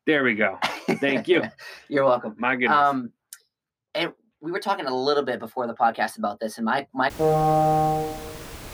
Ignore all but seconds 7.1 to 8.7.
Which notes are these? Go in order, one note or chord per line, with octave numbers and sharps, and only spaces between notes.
D#3